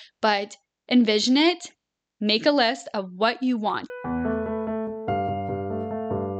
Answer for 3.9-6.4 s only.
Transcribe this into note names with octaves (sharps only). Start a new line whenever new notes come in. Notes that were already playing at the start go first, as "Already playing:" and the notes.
Already playing: B4
E2
A3
A3
A3
A3
G2 F5
G2
G2
A3
A3
G2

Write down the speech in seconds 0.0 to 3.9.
but envision it. Make a list of what you want.